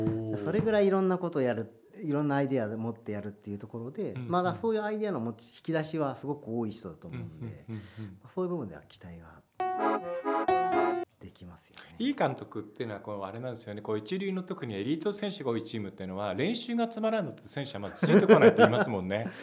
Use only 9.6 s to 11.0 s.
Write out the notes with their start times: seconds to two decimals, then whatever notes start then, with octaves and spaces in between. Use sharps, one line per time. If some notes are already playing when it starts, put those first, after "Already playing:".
Already playing: F#4
9.77 A3 C#4 E4 G#4
10.00 F3
10.24 A3 C#4 E4 G#4
10.48 F3 F#4
10.72 A3 C#4 E4 F4 G#4